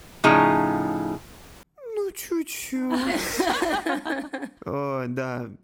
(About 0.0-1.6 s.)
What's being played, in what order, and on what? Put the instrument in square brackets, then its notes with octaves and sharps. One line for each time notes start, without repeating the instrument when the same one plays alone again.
[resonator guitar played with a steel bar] A2 C#3 F3 D#4 G#4 A#5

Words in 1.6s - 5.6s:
Ну, чуть-чуть. Ой, да.